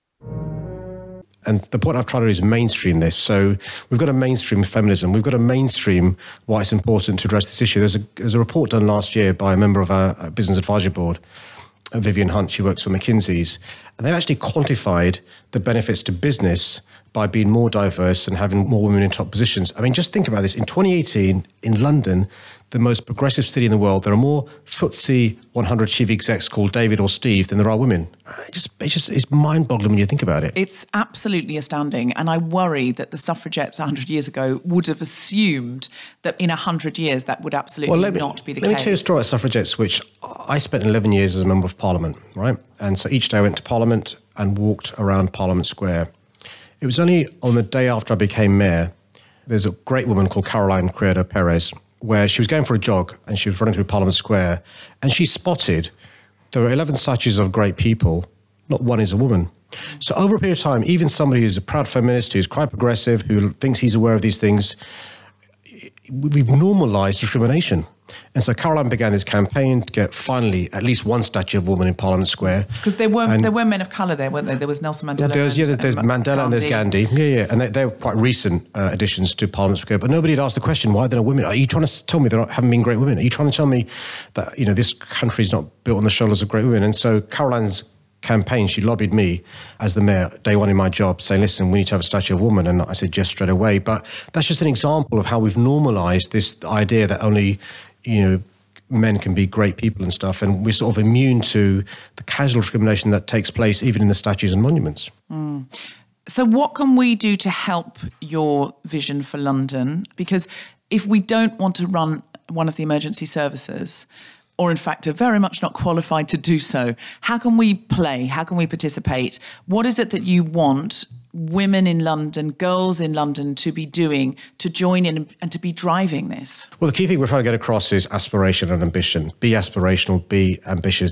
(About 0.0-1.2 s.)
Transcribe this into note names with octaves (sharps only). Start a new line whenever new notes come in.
A#1 A2 D#3
F#3